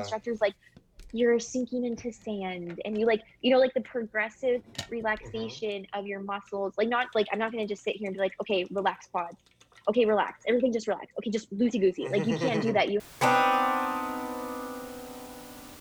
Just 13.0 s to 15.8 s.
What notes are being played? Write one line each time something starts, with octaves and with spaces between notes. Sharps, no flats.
B3 C4 D4 D#4